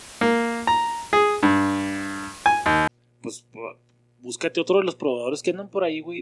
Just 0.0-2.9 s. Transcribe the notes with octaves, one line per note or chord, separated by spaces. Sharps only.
A#3
A#5
G#4
G2
G#5
D#2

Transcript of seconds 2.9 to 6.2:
Pues búscate otro de los proveedores que andan por ahí, güey.